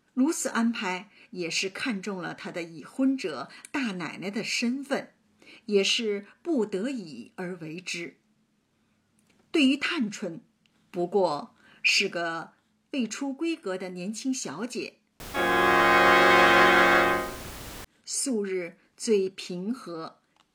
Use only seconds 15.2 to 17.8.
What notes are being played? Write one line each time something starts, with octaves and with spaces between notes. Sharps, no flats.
A#2 F#3 C#4 F#4 C5 D#5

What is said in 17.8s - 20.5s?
素日最平和、